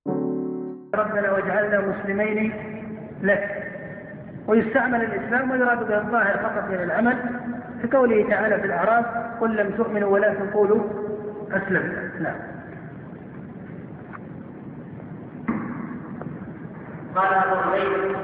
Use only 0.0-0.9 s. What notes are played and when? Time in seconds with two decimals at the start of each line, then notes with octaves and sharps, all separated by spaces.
0.06 D3 F#3 A3 C4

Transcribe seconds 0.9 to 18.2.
ربنا واجعلنا مسلمين لك. ويستعمل الإسلام ويراد به الظاهر فقط من العمل. في قوله تعالى في الأعراف قل لم تؤمنوا ولكن قولوا أسلمنا نعم. قال أبو عبيد